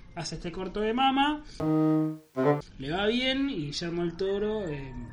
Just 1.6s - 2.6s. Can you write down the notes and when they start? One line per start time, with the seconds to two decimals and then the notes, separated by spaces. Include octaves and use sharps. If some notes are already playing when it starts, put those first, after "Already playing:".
Already playing: D#3
2.37 C3
2.45 D3